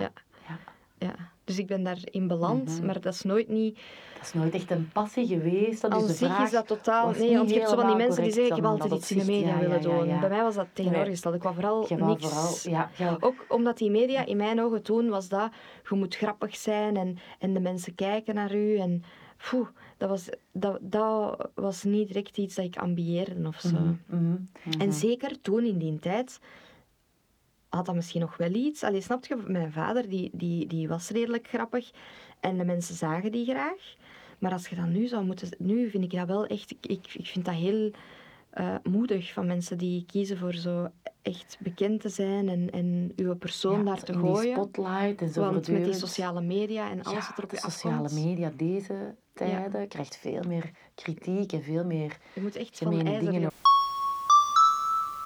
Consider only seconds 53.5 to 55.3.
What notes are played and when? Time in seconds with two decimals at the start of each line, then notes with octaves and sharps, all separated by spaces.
53.65 C#6
54.30 D6
54.56 E6